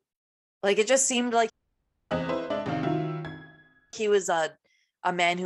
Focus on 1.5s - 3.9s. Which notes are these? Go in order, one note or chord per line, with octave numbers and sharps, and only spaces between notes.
E2 C4 G#4 D#5 F#6
E4 B4 C5
G#3 D4 D5 E5
A1 C3 D#3 F5
D#3 F#3 E4 F4
G#6